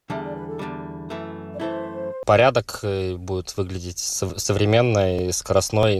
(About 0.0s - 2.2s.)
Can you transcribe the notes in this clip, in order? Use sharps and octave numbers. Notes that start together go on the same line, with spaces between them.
E2 D3 G3 E5
D5
B4
A4
E2 D3 G3
F#2 E3 A3 E4
D5
F#2 E3 A3 E4 C5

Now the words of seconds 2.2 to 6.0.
порядок, будет выглядеть современной, скоростной,